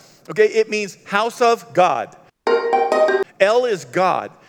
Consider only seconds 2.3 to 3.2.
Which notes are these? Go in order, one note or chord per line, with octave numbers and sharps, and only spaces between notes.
A#4
G5
D#5
G4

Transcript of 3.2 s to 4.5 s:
El is God.